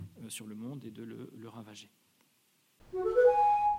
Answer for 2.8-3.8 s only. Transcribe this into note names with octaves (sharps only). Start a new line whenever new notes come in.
F#4
A4
B4
G#5